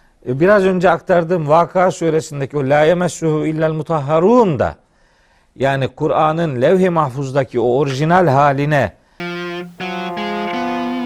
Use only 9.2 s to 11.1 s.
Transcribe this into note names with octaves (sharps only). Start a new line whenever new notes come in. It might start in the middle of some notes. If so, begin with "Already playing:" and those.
Already playing: F3
F3 F#3
G#3
B3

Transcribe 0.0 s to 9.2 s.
E, Biraz önce aktardığım Vaka suresindeki o la yemessuhu illel mutahharun da yani Kur'an'ın levh-i mahfuzdaki o orijinal haline